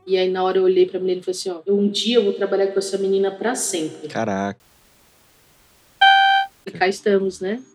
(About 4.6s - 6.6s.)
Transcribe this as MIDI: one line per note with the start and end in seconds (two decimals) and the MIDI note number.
6.02 6.40 79